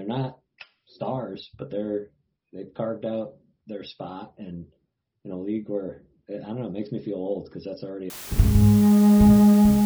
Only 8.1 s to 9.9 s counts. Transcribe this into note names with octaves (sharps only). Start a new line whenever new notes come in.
A#2 G#3
G#2
G2
G#2
A#2
C#3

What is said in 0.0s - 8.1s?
They're not stars, but they're they've carved out their spot and in a league where I don't know, it makes me feel old because that's already